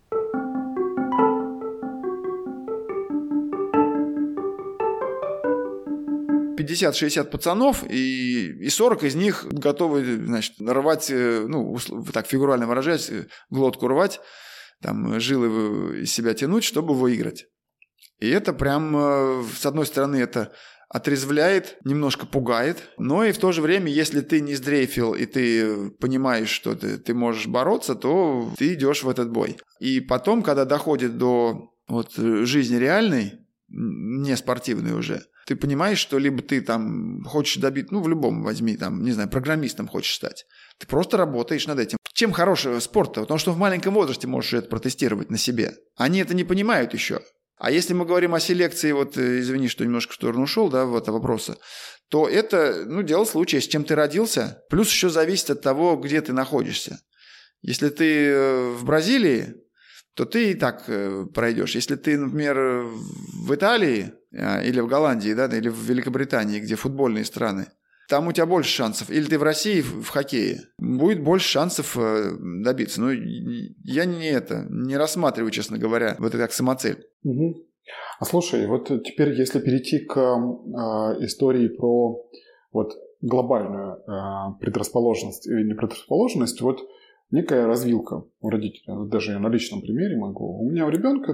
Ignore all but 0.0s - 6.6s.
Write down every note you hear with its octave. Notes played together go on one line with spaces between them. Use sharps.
A4
C4
C4
F#4
C4
B5
C4 A4 A5
C4
A4
C4
F#4
F#4
C4
A4
G4
D4
D4
G4
D4 A4 A5
D4
D4
G4
G4
G4 A4 A5
G4 C5 C6
G4 D5 D6
D4 B4 B5
G4
D4
D4
D4